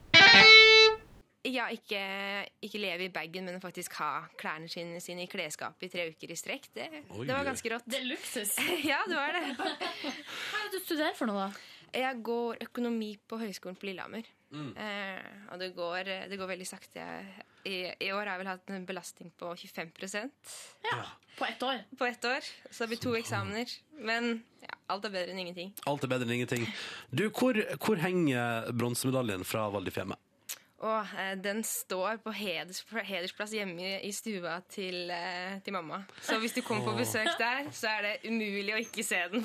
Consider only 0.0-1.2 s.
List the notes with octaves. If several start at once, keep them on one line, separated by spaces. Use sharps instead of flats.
E4
G4
A#4
G3
A4